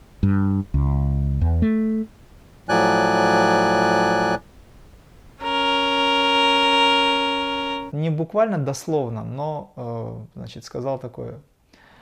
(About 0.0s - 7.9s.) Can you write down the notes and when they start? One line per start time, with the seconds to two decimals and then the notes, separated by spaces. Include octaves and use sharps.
0.23 G2
0.74 C#2
1.41 E2
1.62 A3
2.69 A2 F3 F#3 D5 G#5 F#6
5.43 C#4 A#4